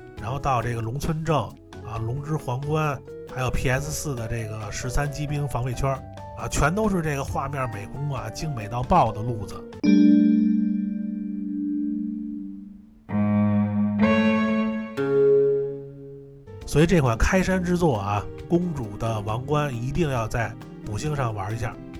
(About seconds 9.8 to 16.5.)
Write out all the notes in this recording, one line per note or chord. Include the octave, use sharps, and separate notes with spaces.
G3 A3 D4
G#2
A3 C#5
C#3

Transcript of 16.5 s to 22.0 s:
所以这款开山之作啊，公主的王冠一定要在土星上玩一下。